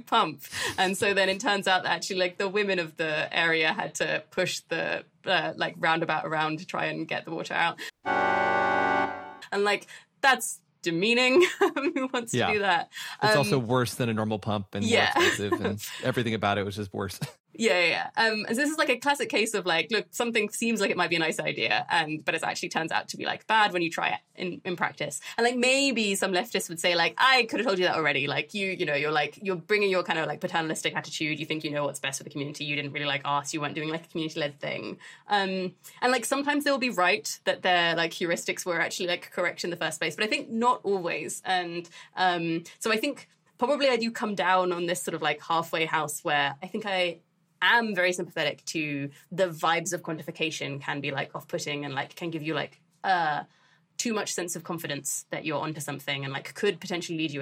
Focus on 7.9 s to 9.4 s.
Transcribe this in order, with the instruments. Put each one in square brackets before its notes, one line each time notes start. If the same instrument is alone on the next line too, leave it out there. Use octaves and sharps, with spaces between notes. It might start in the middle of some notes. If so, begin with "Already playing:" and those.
[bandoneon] F#2 A#2 C#4 D4 G4 F#5